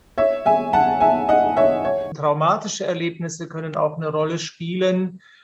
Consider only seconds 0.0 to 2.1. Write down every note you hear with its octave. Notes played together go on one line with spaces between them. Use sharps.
C#5 E5
E5 G#5
F#5 A5
E5 G#5
D#5 F#5
C#5 E5
C#5